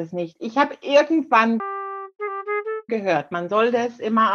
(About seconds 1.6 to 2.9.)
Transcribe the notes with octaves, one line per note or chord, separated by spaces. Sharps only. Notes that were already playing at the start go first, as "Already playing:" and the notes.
Already playing: G4
G#4
G4
G#4
A4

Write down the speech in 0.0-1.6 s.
es nicht. Ich habe irgendwann